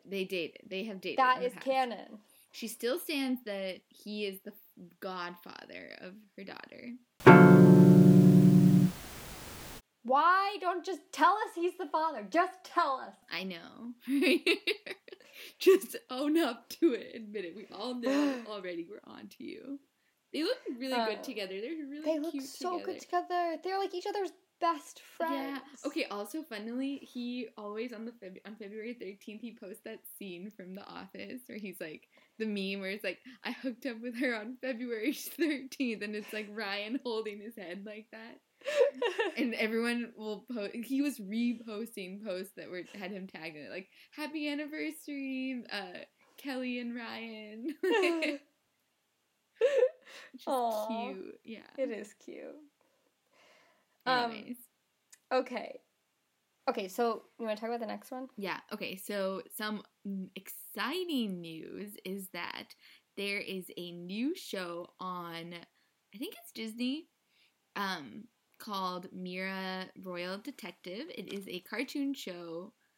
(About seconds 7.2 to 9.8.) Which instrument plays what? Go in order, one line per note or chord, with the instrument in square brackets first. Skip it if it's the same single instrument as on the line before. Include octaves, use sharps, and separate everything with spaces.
[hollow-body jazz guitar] B2 D3 F3 F#3 A4